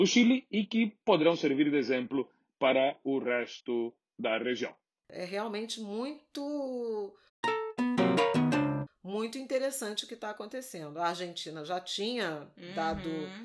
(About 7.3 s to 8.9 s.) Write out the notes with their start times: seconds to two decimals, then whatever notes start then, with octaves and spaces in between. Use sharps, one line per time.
7.44 A4 A#5
7.79 B3
7.98 C3 F3 F#3 A#3 C4
8.17 A#4 C#5 F5 A#5 B5
8.34 D#3 B3
8.52 C#2 D4 C5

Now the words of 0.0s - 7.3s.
Chile e que poderão servir de exemplo para o resto da região. É realmente muito